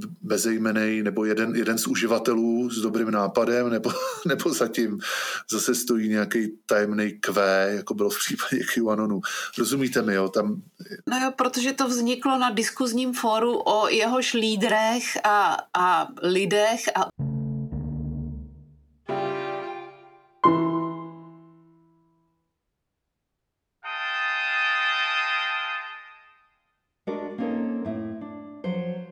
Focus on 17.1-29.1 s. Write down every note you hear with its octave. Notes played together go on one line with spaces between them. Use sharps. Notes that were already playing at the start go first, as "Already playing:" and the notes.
C#3 A3
C#2 D3 G#3 A#3
C#3 G3 E4 F4 G4 G5
E3 C6
G#3 F5 G5 A5 D#6
G#3 D4 F#4 A#4 D5
A#3 C4 C#4 D#4 A4 A#4
A2 E4
D4
F3 F#3 C5